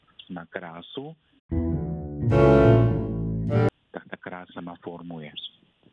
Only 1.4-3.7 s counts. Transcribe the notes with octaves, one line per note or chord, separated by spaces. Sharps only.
E2 E3
D2 D3
A#2
C#2 C#3 E3 A3 C#4 F4
A#1 A#2
A1 A2
A#2 D3 G3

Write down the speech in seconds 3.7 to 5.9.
tak tá krása ma formuje.